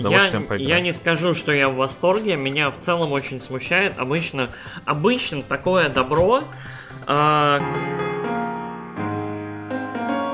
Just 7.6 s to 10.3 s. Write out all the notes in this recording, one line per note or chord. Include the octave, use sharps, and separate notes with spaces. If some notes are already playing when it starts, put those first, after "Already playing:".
Already playing: D#2 C#3 F3 G#4
G#4
G#4
A#3
G#2 D#3 G#3
C4
A#3
C#4